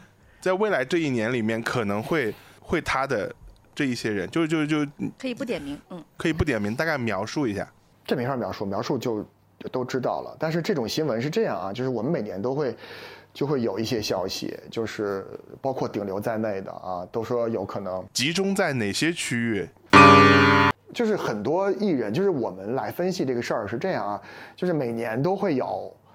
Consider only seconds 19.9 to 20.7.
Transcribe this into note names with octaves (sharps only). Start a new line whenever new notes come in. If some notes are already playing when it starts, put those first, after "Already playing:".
G2 C#3 D6 D#7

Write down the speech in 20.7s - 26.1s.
就是很多艺人，就是我们来分析这个事儿是这样啊，就是每年都会有